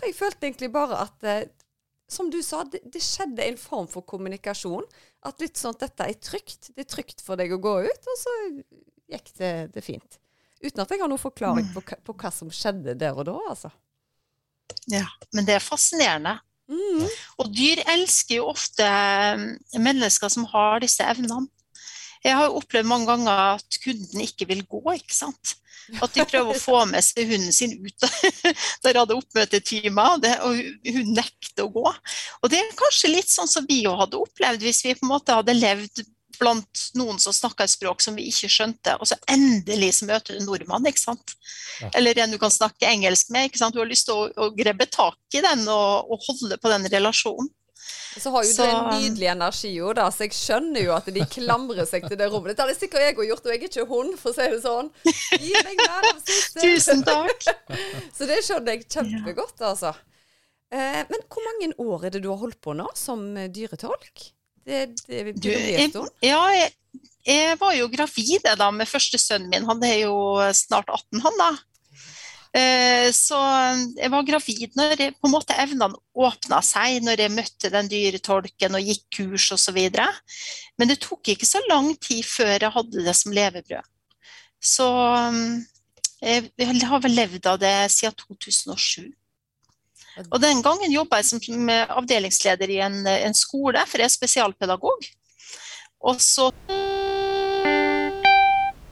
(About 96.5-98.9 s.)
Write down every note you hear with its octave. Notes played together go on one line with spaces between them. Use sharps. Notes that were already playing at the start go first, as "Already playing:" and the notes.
G4
D4
G5